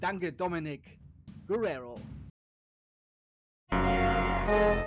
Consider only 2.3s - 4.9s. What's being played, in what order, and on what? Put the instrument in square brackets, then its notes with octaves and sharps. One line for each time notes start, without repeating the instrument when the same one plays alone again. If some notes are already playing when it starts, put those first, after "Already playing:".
[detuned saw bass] F1 [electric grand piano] F#2 [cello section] F#4 A#4 F5
[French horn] G#3 [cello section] A4 D#5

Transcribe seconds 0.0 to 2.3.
Danke, Dominik. Guerrero.